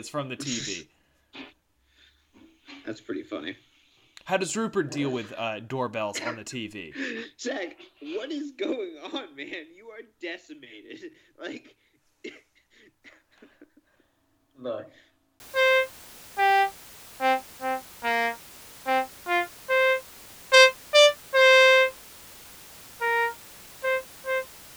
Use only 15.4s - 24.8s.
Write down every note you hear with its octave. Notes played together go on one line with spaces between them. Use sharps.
C5
G4
C4
C4
A#3
C4
F4
C5
C5
D5
C5
A#4
C5
C5